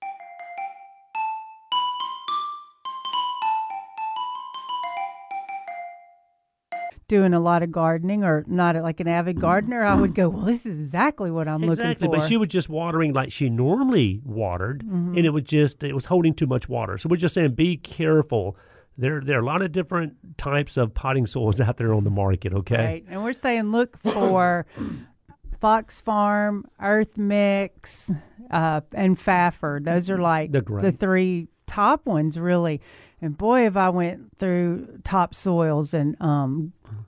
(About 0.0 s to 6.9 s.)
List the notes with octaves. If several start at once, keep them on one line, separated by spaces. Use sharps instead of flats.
G5
F5
F5
G5
A5
B5
C6
D6
C6
C6
B5
A5
G5
A5
B5
C6
C6
B5
F5
G5
G5
G5
F5
F5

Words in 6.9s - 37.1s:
doing a lot of gardening or not like an avid gardener, I would go, well, this is exactly what I'm Exactly, looking for. Mm-hmm. but she was just watering like she normally watered, and it was just it was holding too much water. So we're just saying, be careful. There, there are a lot of different types of potting soils out there on the market. Okay, Right. And we're saying look for Fox Farm, Earth Mix, uh, and Fafard. Those are like the three top ones, really. And boy, if I went through top soils and um,